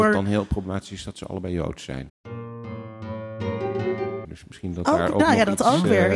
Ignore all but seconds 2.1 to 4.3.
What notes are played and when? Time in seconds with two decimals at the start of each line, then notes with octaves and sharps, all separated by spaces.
2.25 A#2
2.64 A2
3.02 A2
3.40 A2 A#4
3.60 G4
3.75 G4
3.79 A2 F#4
3.98 G4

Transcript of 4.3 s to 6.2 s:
Dus misschien dat Ook, daar ook nou ja, dat iets, ook eh, weer.